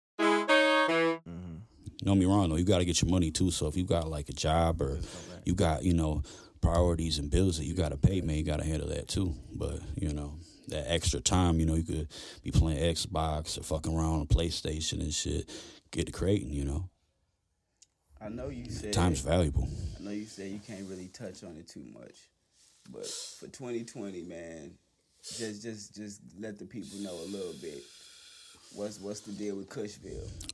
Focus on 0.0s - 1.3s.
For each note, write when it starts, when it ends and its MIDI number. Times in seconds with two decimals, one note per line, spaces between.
0.19 0.40 56
0.19 0.40 64
0.48 0.84 63
0.48 0.84 73
0.88 1.11 52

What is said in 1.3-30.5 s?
Don't get me wrong though, you got to get your money too. So if you got like a job or you got you know priorities and bills that you got to pay, man, you got to handle that too. But you know. That extra time, you know, you could be playing Xbox or fucking around on PlayStation and shit. Get to creating, you know. I know you said Time's valuable. I know you said you can't really touch on it too much, But for 2020, man, just just just let the people know a little bit. What's what's the deal with Cushville?